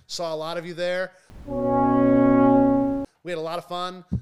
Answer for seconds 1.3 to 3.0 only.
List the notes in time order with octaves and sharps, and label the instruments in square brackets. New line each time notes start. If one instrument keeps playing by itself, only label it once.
[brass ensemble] B2 C#4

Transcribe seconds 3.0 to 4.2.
We had a lot of fun.